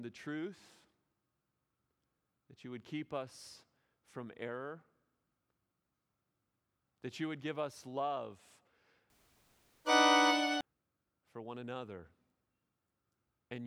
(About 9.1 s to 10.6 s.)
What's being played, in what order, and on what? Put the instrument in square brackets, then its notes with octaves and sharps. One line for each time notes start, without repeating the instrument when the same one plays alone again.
[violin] D4 F#5 [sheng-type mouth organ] D#4 B4 D6